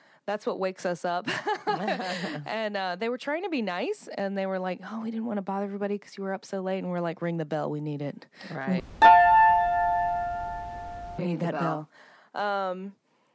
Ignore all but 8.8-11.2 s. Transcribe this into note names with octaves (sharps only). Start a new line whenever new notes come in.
F5 A5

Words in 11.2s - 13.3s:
We need that bell." bell." Um,